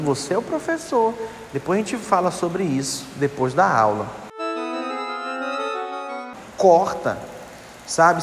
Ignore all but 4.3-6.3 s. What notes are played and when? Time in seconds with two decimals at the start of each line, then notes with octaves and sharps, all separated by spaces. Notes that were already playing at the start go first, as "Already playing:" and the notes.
Already playing: A4
4.39 E4 E6
4.56 B3 D#6
4.72 C4 E6
4.81 D#6
4.89 G#4 E6
5.08 F4
5.25 C4
5.41 C#4 D#6
5.52 E6
5.58 A4 D#6
5.74 F#4
5.91 C#4 D#6
6.08 B3 C#6